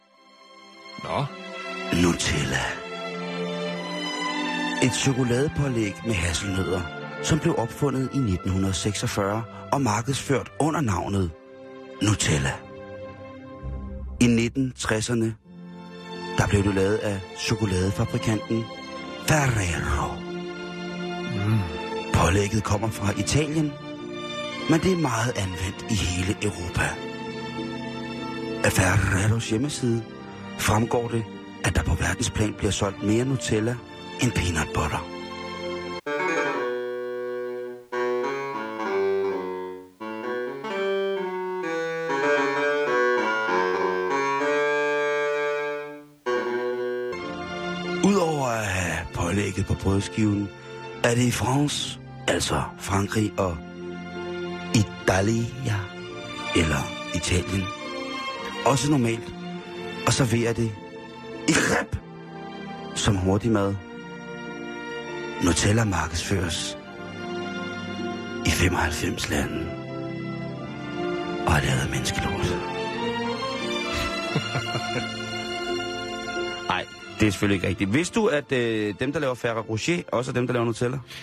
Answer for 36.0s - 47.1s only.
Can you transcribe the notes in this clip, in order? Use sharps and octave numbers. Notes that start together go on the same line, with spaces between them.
D3
F#3
E3
D3
C#3
B2
B2
C#3
A2
A2
G2
G2
F#2
A2
B2
C#3
A3
G3
F#3
E3
C#3
D3
C#3
D3
B2
A2
F#2
G2
F#2
C#3
D3
B2
A2
B2
B2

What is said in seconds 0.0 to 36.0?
Nå, Nutella. Et chokoladepålæg med hasselnødder, som blev opfundet i 1946 og markedsført under navnet Nutella. I 1960'erne, der blev det lavet af chokoladefabrikanten Ferrero. Mm. Pålægget kommer fra Italien, men det er meget anvendt i hele Europa. Af Ferreros hjemmeside fremgår det, at der på verdensplan bliver solgt mere Nutella end peanut butter.